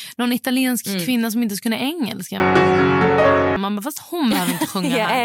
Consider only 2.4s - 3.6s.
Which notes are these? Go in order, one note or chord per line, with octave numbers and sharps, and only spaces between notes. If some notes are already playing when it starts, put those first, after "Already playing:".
Already playing: G#1 F#2 C#3 F#3 C#4 F#4
G#1 F#4
C#3
F#3 A4
D#5
F#2 C#5